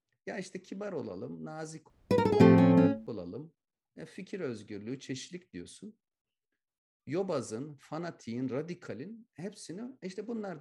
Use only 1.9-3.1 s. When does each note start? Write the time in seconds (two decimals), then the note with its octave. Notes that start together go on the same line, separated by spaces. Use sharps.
2.11 B4
2.18 A#4
2.25 A4
2.32 G#4
2.40 A2 F3 A3 C4 G4
2.58 C#4
2.77 C#4